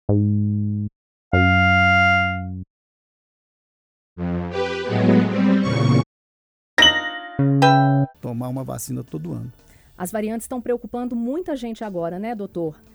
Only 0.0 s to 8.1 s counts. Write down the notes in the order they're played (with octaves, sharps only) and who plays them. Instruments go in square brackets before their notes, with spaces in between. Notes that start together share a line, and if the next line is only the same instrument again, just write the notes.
[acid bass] G#2
[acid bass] F#2 [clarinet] F5
[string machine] F2
G4 B4
A2 F#3 G#3 B3
G3 C4
E2 A#2 C#3 C#6
[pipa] D4 D#4 F4 [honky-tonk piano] A#6 F#7
[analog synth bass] C#3
[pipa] B4 E5 G5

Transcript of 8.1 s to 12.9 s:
Tomar uma vacina todo ano. As variantes estão preocupando muita gente agora, né, doutor?